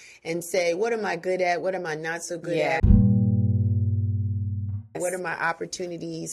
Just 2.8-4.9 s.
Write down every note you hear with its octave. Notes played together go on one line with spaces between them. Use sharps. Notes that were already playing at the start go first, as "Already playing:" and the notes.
G2 A#2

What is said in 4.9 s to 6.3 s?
at? What are my opportunities?